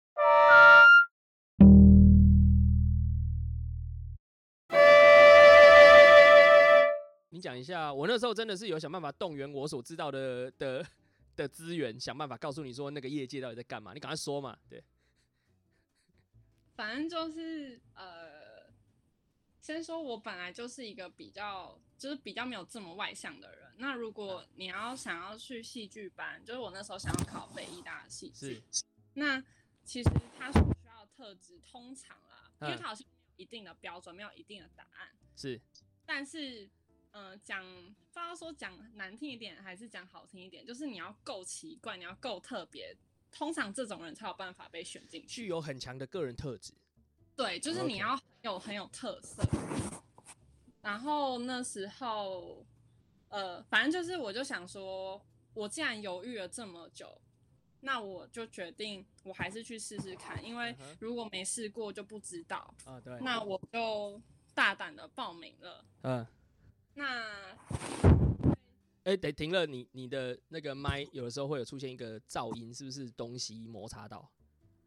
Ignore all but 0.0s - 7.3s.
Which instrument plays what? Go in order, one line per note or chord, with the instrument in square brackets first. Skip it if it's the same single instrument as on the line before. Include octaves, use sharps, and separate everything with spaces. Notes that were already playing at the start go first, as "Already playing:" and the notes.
[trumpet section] D5 E5 A#5
[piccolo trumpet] F6
[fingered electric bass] D#1 G3
[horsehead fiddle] D5 E5